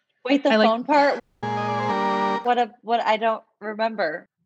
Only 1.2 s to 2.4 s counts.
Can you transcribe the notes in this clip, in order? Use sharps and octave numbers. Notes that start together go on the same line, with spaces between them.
A#2 G#3 G#4
D#5
D5
C5
G3 A#3 D4 A#4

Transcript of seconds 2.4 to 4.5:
What a what I don't remember.